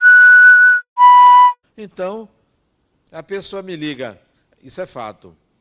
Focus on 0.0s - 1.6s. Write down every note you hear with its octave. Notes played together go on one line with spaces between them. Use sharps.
F#6
B5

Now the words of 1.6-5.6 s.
Então, a pessoa me liga, isso é fato,